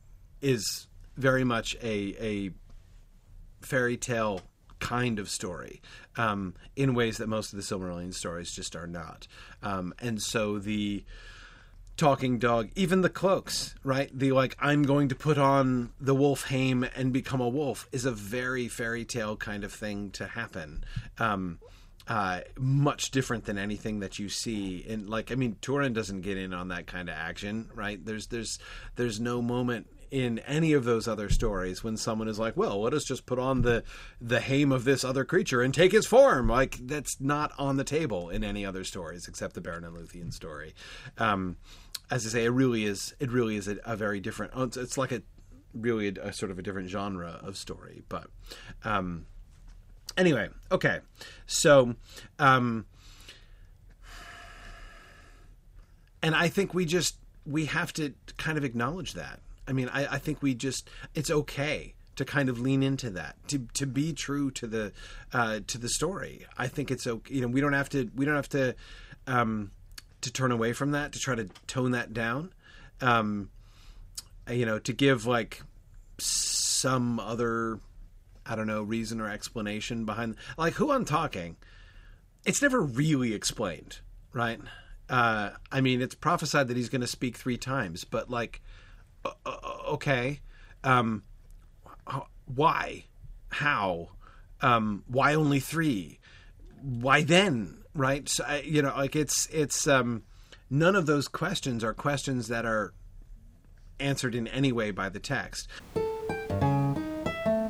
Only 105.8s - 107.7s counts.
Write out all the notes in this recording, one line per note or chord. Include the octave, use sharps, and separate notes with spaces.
A4
G5
G2
C#3
D#4
E5
A3